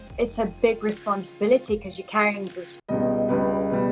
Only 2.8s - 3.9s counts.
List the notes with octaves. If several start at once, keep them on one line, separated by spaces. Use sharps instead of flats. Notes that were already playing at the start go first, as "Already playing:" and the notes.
C#2 B2 G3 D#5
C#2 C#3 G3 B4
B2 G3 B4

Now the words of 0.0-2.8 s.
it's a big responsibility because you're carrying this